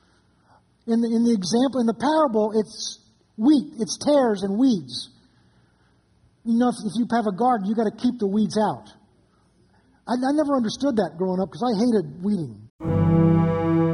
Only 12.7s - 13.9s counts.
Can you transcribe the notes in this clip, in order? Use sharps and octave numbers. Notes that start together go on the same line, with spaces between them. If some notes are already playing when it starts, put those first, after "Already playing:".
G1 G2 E3